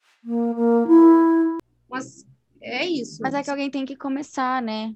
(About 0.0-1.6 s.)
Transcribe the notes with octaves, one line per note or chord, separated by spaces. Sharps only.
A#3
A#3
E4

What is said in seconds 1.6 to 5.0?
Mas é isso. Mas é que alguém tem que começar, né?